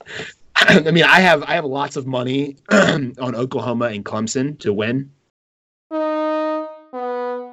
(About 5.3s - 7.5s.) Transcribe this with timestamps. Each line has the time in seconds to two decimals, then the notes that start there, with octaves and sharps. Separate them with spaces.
5.92 D#4
6.94 B3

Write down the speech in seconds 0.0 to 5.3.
Mm-hmm. I mean, I have I have lots of money on Oklahoma and Clemson to win